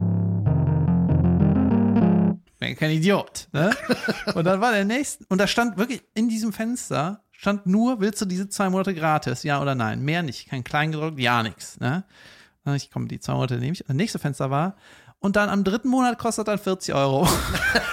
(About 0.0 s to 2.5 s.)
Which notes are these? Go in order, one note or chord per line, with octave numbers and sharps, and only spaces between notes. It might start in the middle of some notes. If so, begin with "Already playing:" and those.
Already playing: G#2 F3
F2 C3 D#3
D#3
F3
F2 C3 D#3
F3
D#3 G3
G#3 C4
G#2 G3 A#3
A#3
F3 G#3